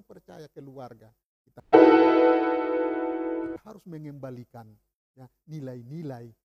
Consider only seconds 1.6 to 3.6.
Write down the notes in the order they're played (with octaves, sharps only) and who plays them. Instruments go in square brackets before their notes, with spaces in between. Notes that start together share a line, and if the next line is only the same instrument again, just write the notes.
[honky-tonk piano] D#4 E4 F#4 A4 B4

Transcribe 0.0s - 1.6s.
percaya keluarga kita